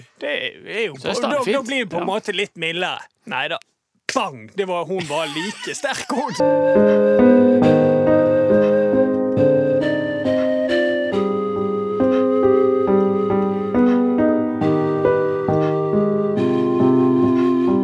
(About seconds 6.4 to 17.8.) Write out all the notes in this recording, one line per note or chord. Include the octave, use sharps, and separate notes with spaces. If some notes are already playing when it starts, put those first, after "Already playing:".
Already playing: D#3 D4 C5
G#3
B3
D#3 C5
D#4
G#3
C4
D3 C5
D#4 D5
C4 D#5
F4 D5
G3 G#4
G3
C4
G4
G3
G3
B3
D#4
D#3 G4
B4
D#3
G#3
C3 F4
C3
C3
G3